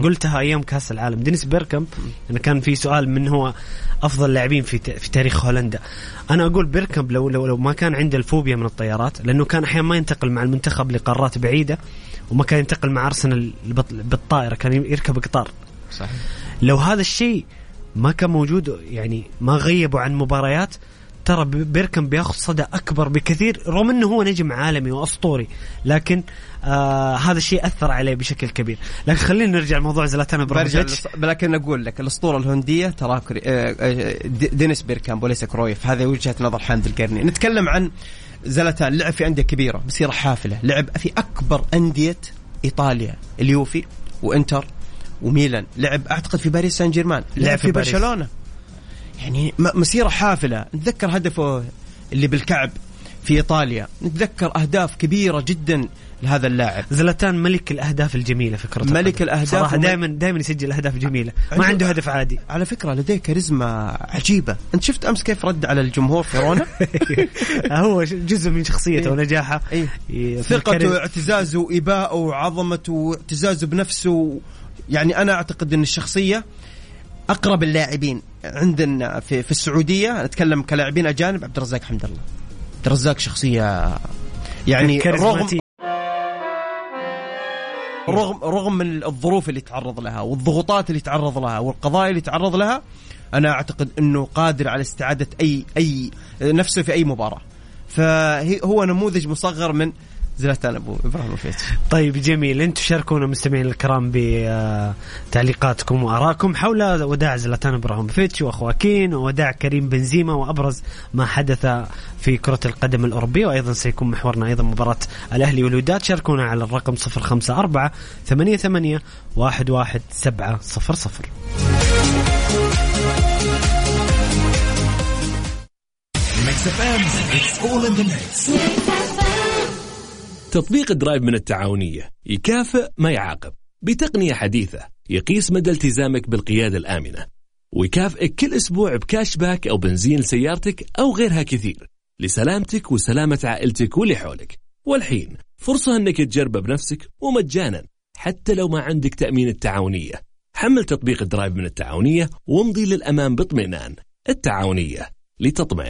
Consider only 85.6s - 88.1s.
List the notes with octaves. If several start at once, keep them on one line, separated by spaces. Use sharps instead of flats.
F3 F4 C#5 D5
E4 F#4
F3 G3 C4 C#4
D5 D#5 G#5
D4 A#4 B4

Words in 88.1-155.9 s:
رغم رغم من الظروف اللي تعرض لها والضغوطات اللي تعرض لها والقضايا اللي تعرض لها أنا أعتقد أنه قادر على استعادة اي اي نفسه في أي مباراة. فهو نموذج مصغر من زلاتان أبو ابراهيموفيتش طيب جميل. أنتم شاركونا مستمعين الكرام بتعليقاتكم وارائكم حول وداع زلاتان ابراهيموفيتش وأخواكين ووداع كريم بنزيما وأبرز ما حدث في كرة القدم الأوروبية. وأيضا سيكون محورنا أيضا مباراة الأهلي والوداد. شاركونا على الرقم 054 88 11700 Mix FM, it's all in the mix. تطبيق درايف من التعاونية. يكافئ ما يعاقب. بتقنية حديثة. يقيس مدى التزامك بالقيادة الآمنة. ويكافئك كل أسبوع ب cashback أو بنزين لسيارتك أو غيرها كثير. لسلامتك وسلامة عائلتك واللي حولك. والحين فرصة أنك تجربه بنفسك ومجانا. حتى لو ما عندك تأمين التعاونية. حمل تطبيق ال Drive من التعاونية وامضي للأمام باطمئنان. التعاونية لتطمئن.